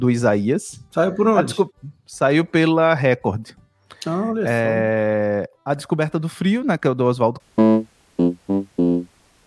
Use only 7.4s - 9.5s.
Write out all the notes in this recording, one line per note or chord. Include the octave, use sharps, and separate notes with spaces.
A2
F2
G2
F2